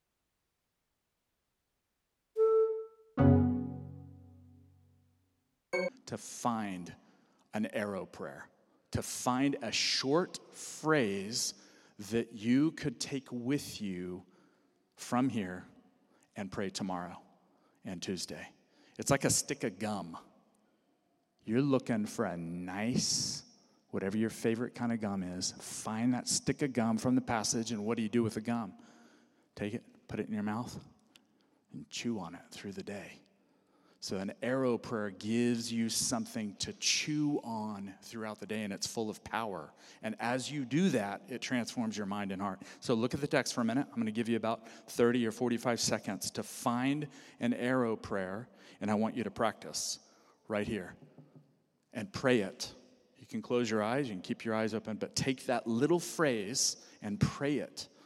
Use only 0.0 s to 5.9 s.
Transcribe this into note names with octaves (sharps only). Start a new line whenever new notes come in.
A4
F#2 C#3 B3 C#4
F#3 C5 C#7